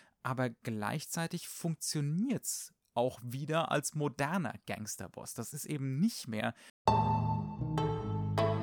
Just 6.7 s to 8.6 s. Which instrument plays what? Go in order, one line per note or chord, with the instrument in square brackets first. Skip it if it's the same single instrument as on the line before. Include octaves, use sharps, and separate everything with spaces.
[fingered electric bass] D#2 A2 G#3 [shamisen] A5
[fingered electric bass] B1 D#3
[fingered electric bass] A1 [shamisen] A4
[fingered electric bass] G#1 G#2
[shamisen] A3 E4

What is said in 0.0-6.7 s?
aber gleichzeitig funktioniert's auch wieder als moderner Gangsterboss. Das ist eben nicht mehr